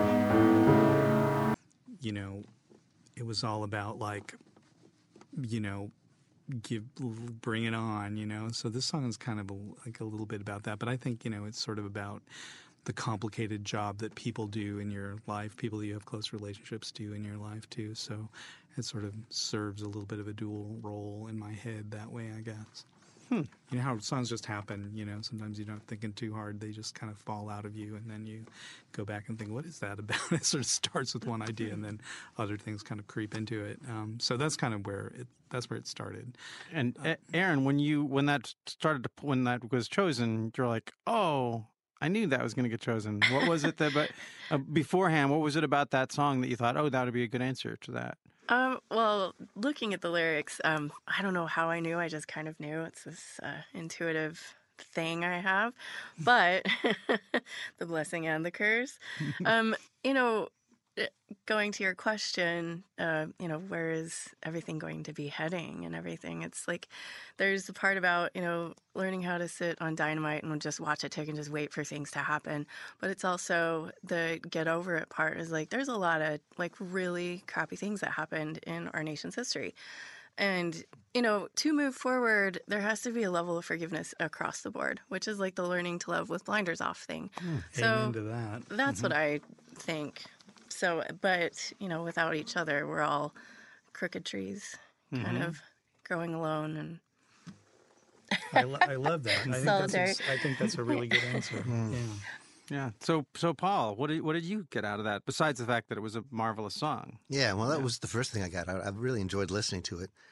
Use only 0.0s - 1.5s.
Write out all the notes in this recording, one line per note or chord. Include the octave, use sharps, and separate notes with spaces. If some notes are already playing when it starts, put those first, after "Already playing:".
Already playing: G#2 B3
A2
C#3 A3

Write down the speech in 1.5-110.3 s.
you know, it was all about like, you know, give bring it on you know so this song is kind of a, like a little bit about that but i think you know it's sort of about the complicated job that people do in your life people that you have close relationships do in your life too. So it sort of serves a little bit of a dual role in my head that way i guess. You know how songs just happen you know sometimes you're not thinking too hard they just kind of fall out of you and then you go back and think what is that about? It sort of starts with one idea and then other things kind of creep into it. Um, so that's kind of where it that's where it started. And A- Aaron, when you when that started to when that was chosen, you're like, oh, I knew that was going to get chosen. What was it that? But uh, beforehand, what was it about that song that you thought, oh, that would be a good answer to that? Um, well, looking at the lyrics, um, I don't know how I knew. I just kind of knew. It's this uh, intuitive thing I have. But the blessing and the curse. Um, you know, Uh, going to your question, uh, you know, where is everything going to be heading and everything? It's like there's the part about, you know, learning how to sit on dynamite and just watch it tick and just wait for things to happen. But it's also the get over it part is like there's a lot of like really crappy things that happened in our nation's history. And, you know, to move forward, there has to be a level of forgiveness across the board, which is like the learning to love with blinders off thing. Hmm, so amen to that that's mm-hmm. what I think. So, but, you know, without each other, we're all crooked trees, kind of growing alone. And I, lo- I love that. I think, that's a, I think that's a really good answer. Yeah. Yeah. So so Paul, what did what did you get out of that besides the fact that it was a marvelous song? Yeah, well, that was the first thing I got. I, I really enjoyed listening to it.